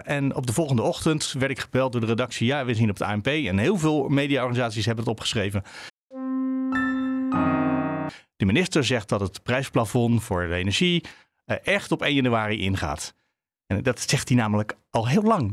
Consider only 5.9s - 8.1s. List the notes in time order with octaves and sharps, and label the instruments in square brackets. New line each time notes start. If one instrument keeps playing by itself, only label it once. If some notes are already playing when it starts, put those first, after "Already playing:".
[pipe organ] C4
[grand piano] E6 A6
F#2 D#3 D#6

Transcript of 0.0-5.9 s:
En op de volgende ochtend werd ik gebeld door de redactie. Ja, we zien op de ANP en heel veel mediaorganisaties hebben het opgeschreven.